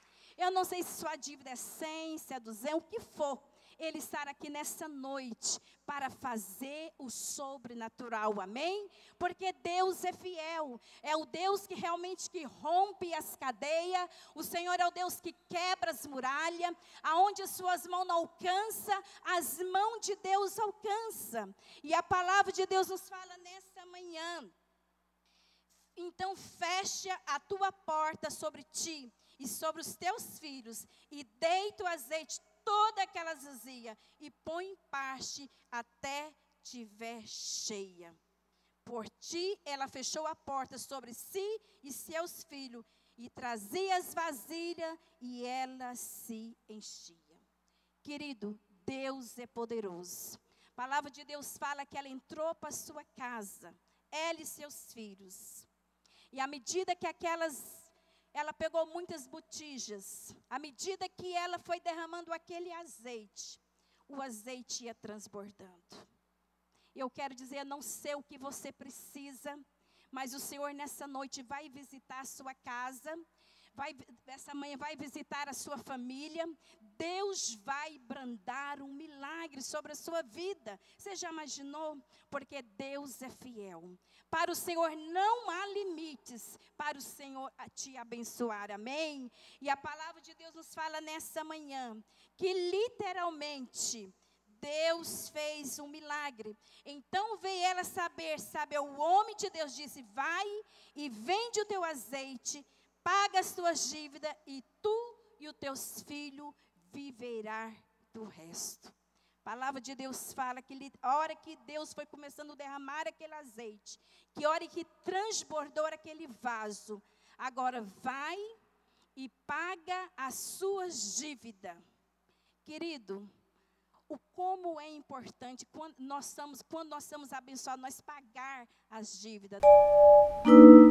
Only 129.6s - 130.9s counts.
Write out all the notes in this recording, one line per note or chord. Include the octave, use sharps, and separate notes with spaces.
D5 G#5
A#3 D4 D#4 B4 E6